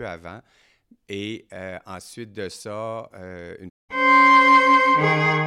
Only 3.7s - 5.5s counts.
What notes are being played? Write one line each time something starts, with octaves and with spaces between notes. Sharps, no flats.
C#4 C5
D#3 G#4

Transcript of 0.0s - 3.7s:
avant. Et ensuite de ça, une